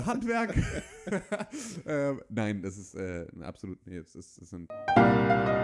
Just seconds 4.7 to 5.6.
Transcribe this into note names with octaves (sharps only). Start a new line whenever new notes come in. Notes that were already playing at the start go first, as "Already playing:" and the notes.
Already playing: D#5
G5
C2 A#2 G3 A#3 F5
F5
D#5